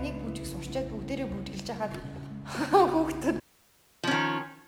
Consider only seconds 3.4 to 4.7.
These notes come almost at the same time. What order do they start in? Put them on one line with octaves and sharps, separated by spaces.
F3 C#4 D#3